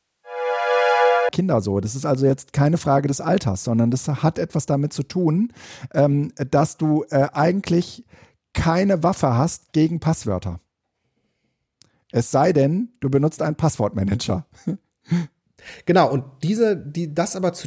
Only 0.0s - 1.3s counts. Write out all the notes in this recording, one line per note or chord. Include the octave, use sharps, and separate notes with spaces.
B4 D5 F5 G#5